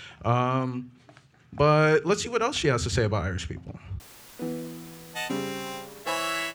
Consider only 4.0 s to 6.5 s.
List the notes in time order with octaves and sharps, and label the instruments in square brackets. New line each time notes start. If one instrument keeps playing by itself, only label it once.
[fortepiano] E3 B3
[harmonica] D#5 F#5 A5
[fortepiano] C#3 G3 [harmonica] C4
[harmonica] E3 C#5 E5 [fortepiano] C5 G#5 B5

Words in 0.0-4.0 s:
Um, but let's see what else she has to say about Irish people.